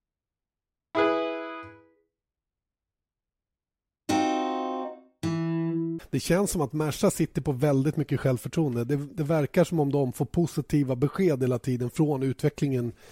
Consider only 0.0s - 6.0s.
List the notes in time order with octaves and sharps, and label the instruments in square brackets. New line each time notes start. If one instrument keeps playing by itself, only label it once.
[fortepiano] E4 G#4 B4
[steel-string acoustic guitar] C4 D#4 F4 F#4
E3